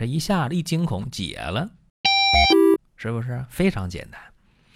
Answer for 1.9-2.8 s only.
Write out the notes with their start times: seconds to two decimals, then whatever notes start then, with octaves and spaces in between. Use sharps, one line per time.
2.05 G5
2.33 C#2 F5 C#7
2.50 E4 G4